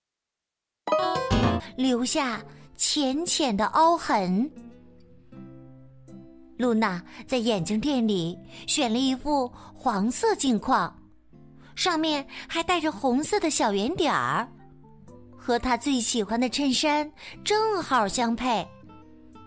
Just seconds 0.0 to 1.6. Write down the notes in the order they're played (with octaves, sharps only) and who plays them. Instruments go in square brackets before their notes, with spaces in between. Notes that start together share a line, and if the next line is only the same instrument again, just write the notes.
[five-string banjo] D#5 B5
[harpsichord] E4 F#4
[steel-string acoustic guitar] B4 [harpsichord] C5
[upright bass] F#1 [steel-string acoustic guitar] A2 B3 [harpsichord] G3 G#3
[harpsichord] A#1 A#2 [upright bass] F2 D#4 [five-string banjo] A#3 E4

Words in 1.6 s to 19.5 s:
留下浅浅的凹痕。露娜在眼镜店里选了一副黄色镜框，上面还带着红色的小圆点儿，和她最喜欢的衬衫正好相配。